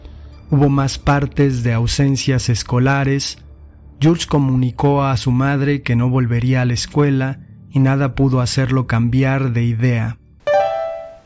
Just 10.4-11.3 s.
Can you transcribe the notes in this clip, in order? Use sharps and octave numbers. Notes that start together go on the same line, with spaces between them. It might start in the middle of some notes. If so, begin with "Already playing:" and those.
D5
G5
E5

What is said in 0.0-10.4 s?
Hubo más partes de ausencias escolares, Jules comunicó a su madre que no volvería a la escuela y nada pudo hacerlo cambiar de idea.